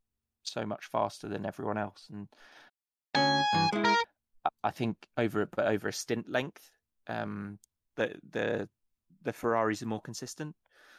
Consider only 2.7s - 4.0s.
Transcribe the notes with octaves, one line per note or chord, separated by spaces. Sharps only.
D2 C#4 G#5
G2 E3
G#3 E4
A#4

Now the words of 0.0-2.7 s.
so much faster than everyone else. And